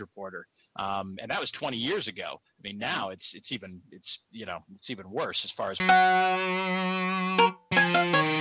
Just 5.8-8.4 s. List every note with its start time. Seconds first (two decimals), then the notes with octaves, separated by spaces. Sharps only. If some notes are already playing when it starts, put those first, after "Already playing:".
Already playing: F#3
5.89 F#5
7.38 A#4
7.72 F#3
7.76 F3 G#5
7.94 F5
8.13 D#3 C#5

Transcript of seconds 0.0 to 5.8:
reporter. Um, and that was 20 years ago. I mean, now it's it's even it's you know it's even worse as far as